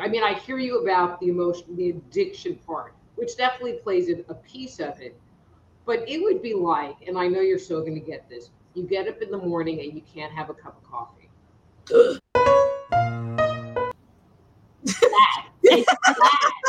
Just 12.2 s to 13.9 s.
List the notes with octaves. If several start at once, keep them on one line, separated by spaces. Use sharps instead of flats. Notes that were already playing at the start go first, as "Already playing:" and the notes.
B4
C#5
A#2 F5
D#5
B4